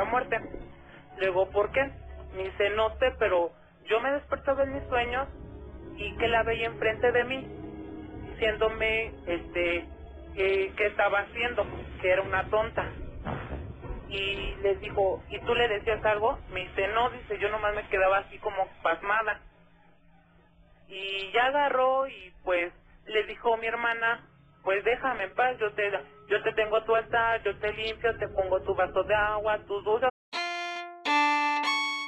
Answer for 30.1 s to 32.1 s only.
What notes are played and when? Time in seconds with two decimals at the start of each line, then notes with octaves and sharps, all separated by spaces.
30.33 F4
31.05 D4
31.65 C#6